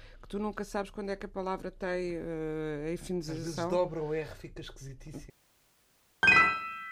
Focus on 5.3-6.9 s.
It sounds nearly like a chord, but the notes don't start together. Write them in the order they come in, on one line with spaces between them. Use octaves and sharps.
G6 D#7 B6 E6